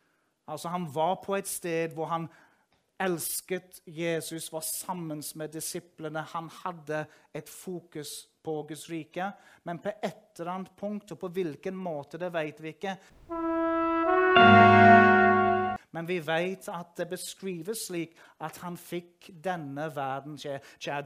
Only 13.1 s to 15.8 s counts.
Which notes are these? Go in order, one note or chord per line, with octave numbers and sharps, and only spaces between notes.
E4
F#4
G#2 A#3 F5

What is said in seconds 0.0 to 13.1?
Altså, han var på et sted hvor han elsket Jesus, var sammen med disiplene. Han hadde et fokus på Guds rike. Men på et eller annet punkt, og på hvilken måte, det vet vi ikke.